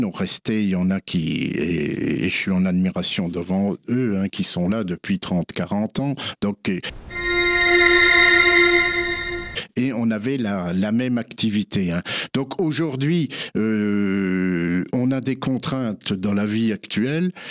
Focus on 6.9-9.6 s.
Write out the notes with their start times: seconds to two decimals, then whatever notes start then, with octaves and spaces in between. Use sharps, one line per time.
7.14 F4 A#6 C7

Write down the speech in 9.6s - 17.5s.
et, on avait la, la même activité. Hein. Donc aujourd'hui, on a des comptes dans la vie actuelle.